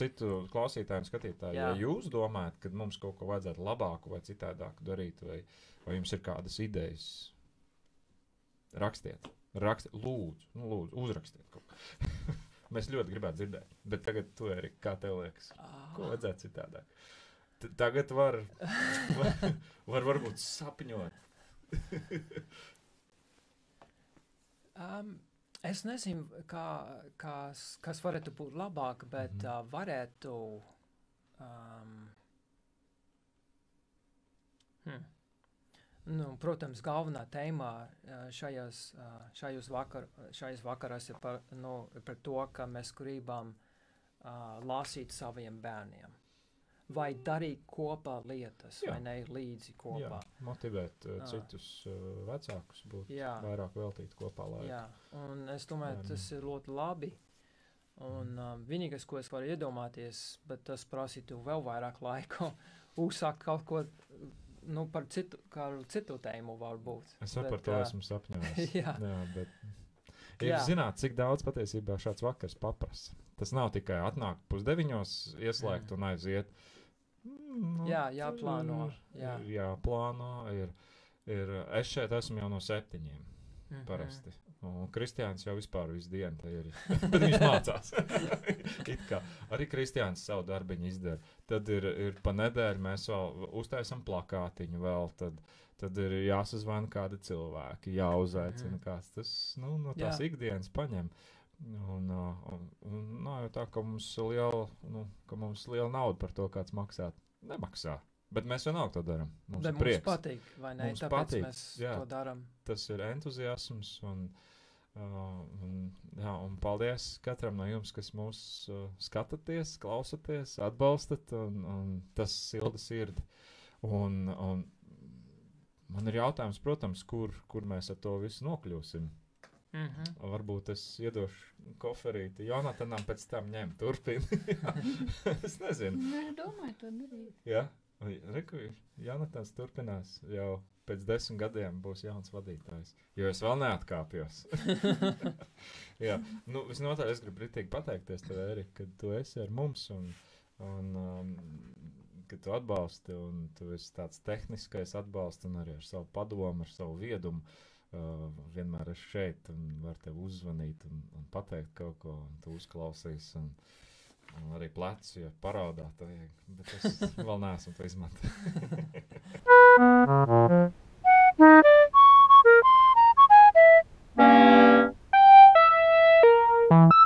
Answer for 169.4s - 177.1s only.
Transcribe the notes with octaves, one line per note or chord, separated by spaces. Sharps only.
B4
B3
C#3
A#2
F3
F#5
D#4
D5
C#6
C#6
A#4
C6
A#5
C#6
G#5
E5
G2 A#3 C#4
G5
E5
A#4
E3
E6